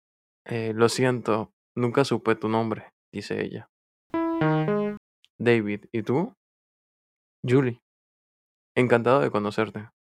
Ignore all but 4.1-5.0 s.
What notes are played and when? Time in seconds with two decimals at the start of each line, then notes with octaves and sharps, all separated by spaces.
4.14 E4
4.41 D#3
4.68 G#3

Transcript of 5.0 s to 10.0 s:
David, ¿y tú? Julie. Encantado de conocerte.